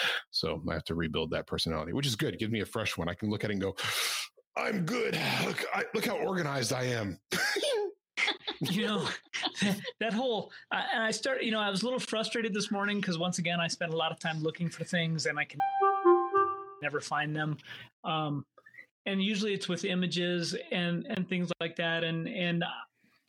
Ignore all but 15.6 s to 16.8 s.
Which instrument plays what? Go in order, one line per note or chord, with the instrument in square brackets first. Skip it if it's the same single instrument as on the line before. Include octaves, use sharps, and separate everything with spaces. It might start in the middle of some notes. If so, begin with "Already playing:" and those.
Already playing: [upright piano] G5
[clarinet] G4
F4
G4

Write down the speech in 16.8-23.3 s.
never find them um and usually it's with images and and things like that and and